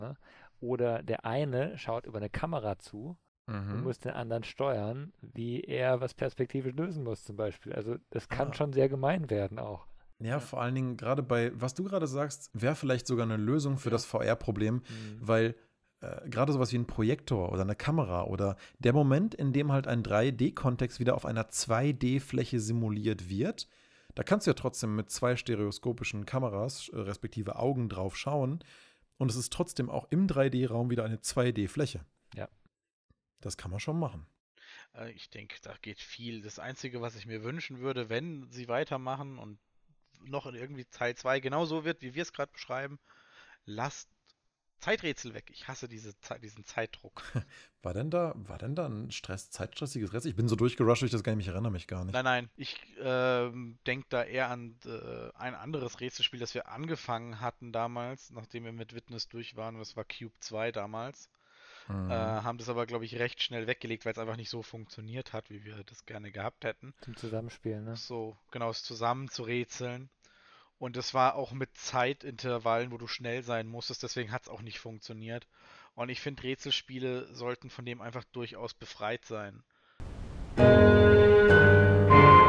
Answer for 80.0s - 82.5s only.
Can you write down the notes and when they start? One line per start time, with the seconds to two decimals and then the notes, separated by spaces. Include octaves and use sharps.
80.57 E1 G2 B2 G#3 G#4 D#5
81.48 G2 D#3 G3 D5 F#6
82.10 F2 D3 G#3 C6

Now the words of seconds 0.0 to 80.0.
Ne? Oder der eine schaut über eine Kamera zu mhm. und muss den anderen steuern, wie er was perspektivisch lösen muss zum Beispiel. Also das kann ja. schon sehr gemein werden auch. Ja, vor allen Dingen gerade bei, was du gerade sagst, wäre vielleicht sogar eine Lösung für ja. das VR-Problem, mhm. weil äh, gerade sowas wie ein Projektor oder eine Kamera oder der Moment, in dem halt ein 3D-Kontext wieder auf einer 2D-Fläche simuliert wird, da kannst du ja trotzdem mit zwei stereoskopischen Kameras, äh, respektive Augen drauf schauen und es ist trotzdem auch im 3D-Raum wieder eine 2D-Fläche. Ja. Das kann man schon machen. Äh, ich denke, da geht viel. Das Einzige, was ich mir wünschen würde, wenn sie weitermachen und noch in irgendwie Teil 2 genauso wird, wie wir es gerade beschreiben, lasst Zeiträtsel weg. Ich hasse diese, diesen Zeitdruck. War denn da, war denn da ein Stress, zeitstressiges Rätsel? Ich bin so durchgerusht, ich das gar nicht, ich erinnere mich gar nicht. Nein, nein, ich äh, denke da eher an äh, ein anderes Rätselspiel, das wir angefangen hatten damals, nachdem wir mit Witness durch waren. Das war Cube 2 damals. Mhm. Äh, haben das aber, glaube ich, recht schnell weggelegt, weil es einfach nicht so funktioniert hat, wie wir das gerne gehabt hätten. Zum Zusammenspielen, ne? So, genau, es zusammen zu rätseln. Und es war auch mit Zeitintervallen, wo du schnell sein musstest, deswegen hat es auch nicht funktioniert. Und ich finde, Rätselspiele sollten von dem einfach durchaus befreit sein.